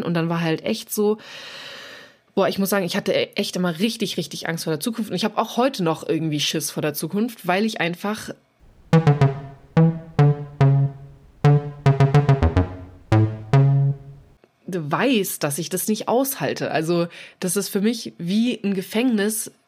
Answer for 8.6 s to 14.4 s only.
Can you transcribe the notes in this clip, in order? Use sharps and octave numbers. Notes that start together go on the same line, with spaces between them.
E3
D3
C#3
E3
D3
C#3
D3
C#3
C#3
D3
C#3
E2
F#2
A2
C#3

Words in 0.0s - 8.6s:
Und dann war halt echt so, boah, ich muss sagen, ich hatte echt immer richtig, richtig Angst vor der Zukunft. Und ich habe auch heute noch irgendwie Schiss vor der Zukunft, weil ich einfach